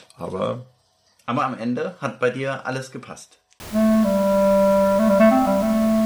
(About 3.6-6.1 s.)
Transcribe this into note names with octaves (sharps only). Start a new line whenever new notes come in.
A3
G3
A3
G3
A3
C4
G3
A3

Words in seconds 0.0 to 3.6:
Aber Aber am Ende hat bei dir alles gepasst.